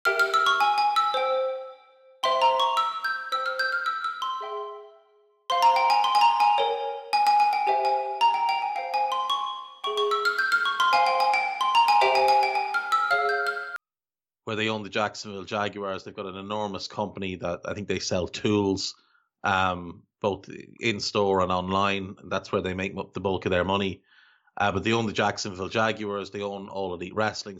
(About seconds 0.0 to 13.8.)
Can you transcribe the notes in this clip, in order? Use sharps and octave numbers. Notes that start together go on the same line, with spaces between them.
G4 A#4 E5 G5 F6
F6
E6
C#6
G#5
G#5
E6
C5 G5
C5 E5 G5 C6
A#5
C#6
E6
G6
C5 G5 E6
F6
G6
F6
E6
E6
C6
G#4 E5 G5
C5 F5 C6
A#5
G5
G#5
C6
G#5
A#5
G#5
A#4 C#5 G5
G#5
G#5
G#5
G5
G4 C5 E5 G5 G#5
G#5
A#5
G5
G5
G#5
C5 F5 G5
G#5
C6
C#6
G#4 E5 G5 C#6
C#6
E6
F6
G6
F6
C#6
C6
C5 F5 G#5
G5
G#5
G5
C6
A#5
G#5
G4 C5 E5 G5
G#5
G#5
G5
G#5
F6
E6
G#4 C#5 F5 F6
G6
F6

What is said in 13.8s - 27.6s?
where they own the Jacksonville Jaguars. They've got an enormous company that I think they sell tools um, both in store and online. That's where they make the bulk of their money. Uh, but they own the Jacksonville Jaguars. They own All Elite Wrestling.